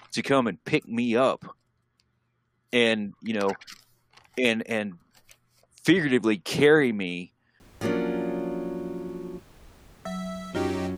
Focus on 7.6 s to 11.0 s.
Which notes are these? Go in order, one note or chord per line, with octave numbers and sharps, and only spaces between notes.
F3 F#3 A#3 C#4 D4
F#3 E5
F#2 F#3 D#4 F4 G4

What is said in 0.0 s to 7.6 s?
to come and pick me up and you know and and figuratively carry me